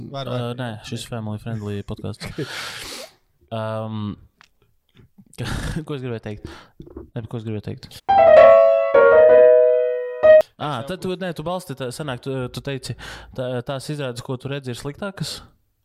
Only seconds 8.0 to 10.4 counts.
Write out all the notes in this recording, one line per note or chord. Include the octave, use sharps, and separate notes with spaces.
G5
E5
D#5
C#5 E5
A#4 C#5
B4 D#5
B4 D#5
D#5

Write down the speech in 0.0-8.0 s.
Var, var. Uh, nē, šis family friendly podkāsts. Um, ko es gribēju teikt? Ne, ko es gribēju teikt?